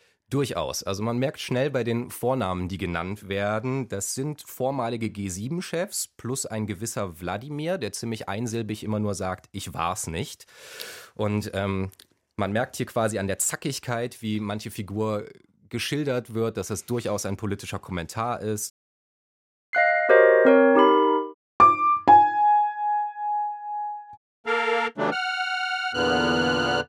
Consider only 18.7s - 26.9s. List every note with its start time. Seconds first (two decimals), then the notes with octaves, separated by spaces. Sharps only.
19.73 D#5 F5 F#6 C7
20.09 F#4 G4 A#4 C5 C#5 D#5
20.45 C4 A#4 C#5
20.75 D#4 G4 A#4 B5
21.60 D6
22.08 G#5
24.46 A#3 A4 A#4 F5
24.98 C#3 E3 F#3 G3 A3 D4
25.12 F#5 F6
25.94 E2 A#2 D3 B3 F6 F#6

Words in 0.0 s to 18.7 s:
Durchaus. Also man merkt schnell bei den Vornamen, die genannt werden, das sind vormalige G7-Chefs plus ein gewisser Wladimir, der ziemlich einsilbig immer nur sagt, ich war's nicht. Und ähm, man merkt hier quasi an der Zackigkeit, wie manche Figur geschildert wird, dass es durchaus ein politischer Kommentar ist.